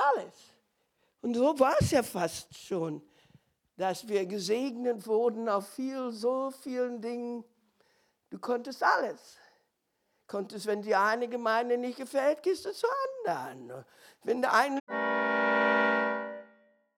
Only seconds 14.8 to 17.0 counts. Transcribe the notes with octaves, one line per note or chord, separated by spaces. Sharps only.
G3 A3 C#4 A#4 B4 D5